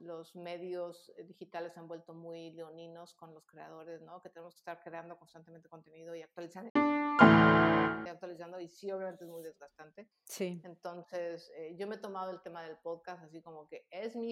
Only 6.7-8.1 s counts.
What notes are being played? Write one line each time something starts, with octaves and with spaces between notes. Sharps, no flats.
D4
D2 A2 E3 C6 F6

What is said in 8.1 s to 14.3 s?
y actualizando y sí, obviamente es muy desgastante. Sí. Entonces, eh, yo me he tomado el tema del podcast así como que es mi